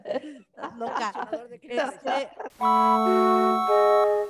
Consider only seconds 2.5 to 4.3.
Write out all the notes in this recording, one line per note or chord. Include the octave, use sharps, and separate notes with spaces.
A3 F#5 B5 C#6 E6
F#4
G#4 D#5